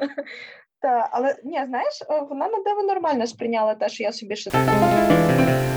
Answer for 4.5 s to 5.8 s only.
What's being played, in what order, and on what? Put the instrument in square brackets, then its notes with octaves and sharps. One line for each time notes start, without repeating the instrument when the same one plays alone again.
[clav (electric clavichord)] C3 [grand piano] A4
[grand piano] A4
[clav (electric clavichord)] G#3
[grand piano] F4
[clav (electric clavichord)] G#3 [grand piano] E4
[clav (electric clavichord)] E3 [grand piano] D4
[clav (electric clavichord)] C3
[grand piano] C4
[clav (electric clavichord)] C3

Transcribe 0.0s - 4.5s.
Так, але ні, знаєш, е, вона на диво нормально сприйняла те, що я собі ще